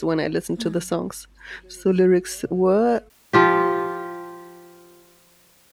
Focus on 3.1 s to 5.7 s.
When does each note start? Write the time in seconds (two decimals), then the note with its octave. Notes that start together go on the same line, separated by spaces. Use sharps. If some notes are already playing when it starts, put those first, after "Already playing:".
3.33 F3 F4 G4